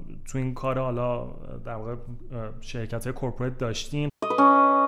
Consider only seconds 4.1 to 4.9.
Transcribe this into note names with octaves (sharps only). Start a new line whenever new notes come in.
D#5
B4
C#4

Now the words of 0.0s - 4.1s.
تو این کار حالا در واقع شرکت های کورپوریت داشتین.